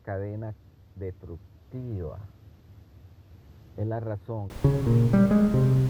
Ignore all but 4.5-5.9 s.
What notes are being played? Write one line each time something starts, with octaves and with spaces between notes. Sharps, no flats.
C#3
A#2
G3
G#3
C3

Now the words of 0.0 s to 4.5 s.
cadena destructiva. Es la razón